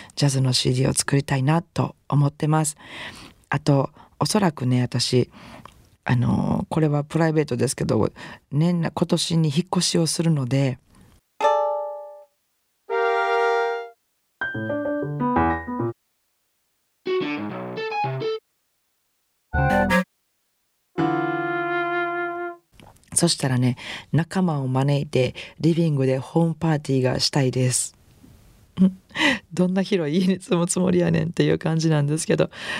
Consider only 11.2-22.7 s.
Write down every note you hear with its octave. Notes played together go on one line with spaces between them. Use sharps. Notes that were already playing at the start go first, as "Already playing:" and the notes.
G#4 A4 D5
G4 A#4 F5
G6
A2
D4
D4
D3
B3
E2
A#6
B3
A#2
F#4
D3
G#2
B1
A4
G#5
C3
A4
D2 C#3 C5 F#5 G5 A5
E1 G3 B3 D5
F#3 C5 A#5 D6 G#6
D3 E3 F4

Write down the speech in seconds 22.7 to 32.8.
そしたらね仲間を招いてリビングでホームパーティーがしたいです。どんな広い家に住むつもりやねんっていう感じなんですけど。